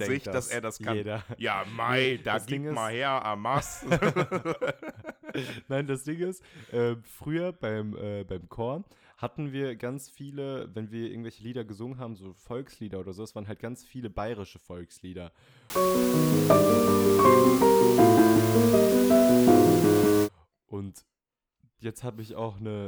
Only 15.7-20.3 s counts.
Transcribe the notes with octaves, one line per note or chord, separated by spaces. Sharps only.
F#3 C#5 C#6
B3
D#3
G#2
G2 D5 D6
A#3
G2
G3
C#6
B2 C5 C6
C4
G3 A#4 A#5
B2
A2 F4 F5
A2
A2
A#3
G3 D#5
B3
B3 E5
B2
G#2 F4 F5
E3
G#2
G#2